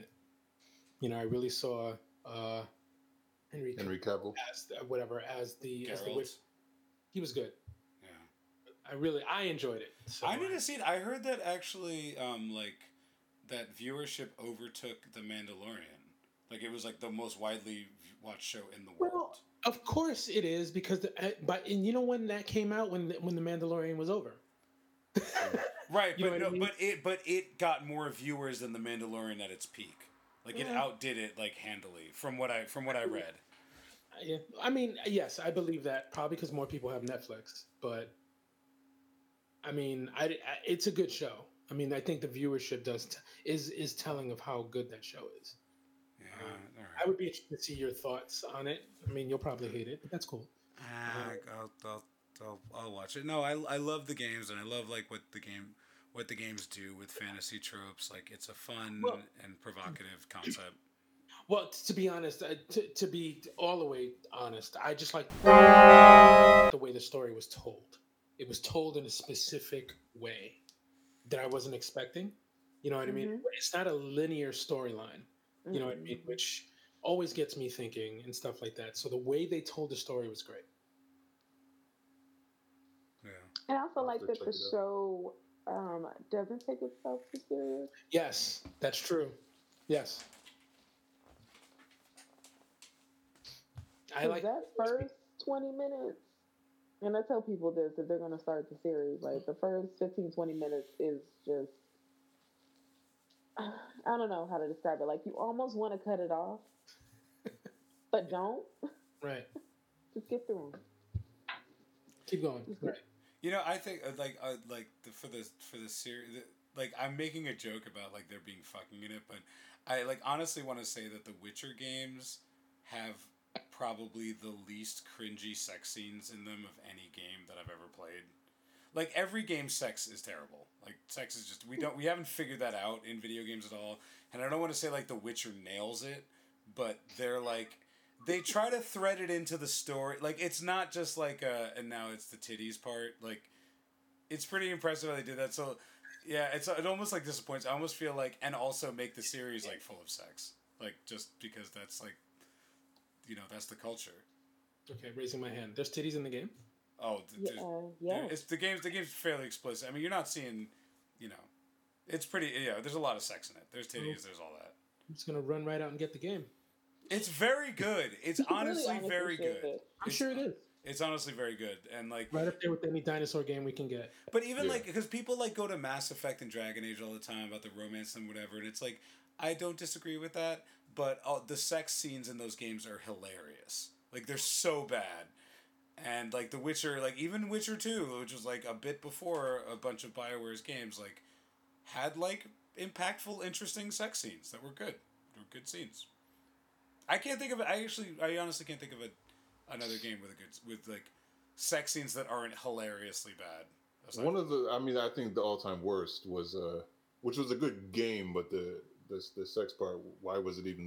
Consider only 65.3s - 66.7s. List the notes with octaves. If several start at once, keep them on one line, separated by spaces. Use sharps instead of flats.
G3 G#3 G4 C5 D#5
D#5 E5 D#6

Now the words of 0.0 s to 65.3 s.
it. You know, I really saw uh, Henry Henry Cavill as uh, whatever as the as the Geralt. witch. He was good. Yeah. I really I enjoyed it. So I need to see it. I heard that actually, um, like that viewership overtook The Mandalorian. Like it was like the most widely watched show in the world. Well, of course it is because the, uh, but and you know when that came out when when the Mandalorian was over. Right, You but what I no, mean? but it but it got more viewers than The Mandalorian at its peak. Like it Yeah. outdid it like handily from what I from what I read. Yeah, I mean, yes, I believe that probably because more people have Netflix, but I mean, I, I- it's a good show. I mean, I think the viewership does t- is is telling of how good that show is. Yeah, I would be interested to see your thoughts on it. I mean, you'll probably hate it, but that's cool. Ah, I'll, I'll, I'll, I'll watch it. No, I, I love the games and I love like what the game what the games do with fantasy tropes. Like it's a fun Well- and provocative concept. Well, to be honest, uh, to, to be all the way honest, I just like